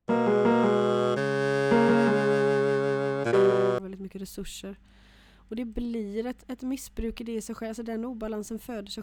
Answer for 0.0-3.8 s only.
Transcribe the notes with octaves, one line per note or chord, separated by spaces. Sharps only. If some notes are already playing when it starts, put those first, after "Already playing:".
B2 A#3
G#3
A#3
G#3
C#3
A#3
A#3
G#3
A#2
B2 G3
G3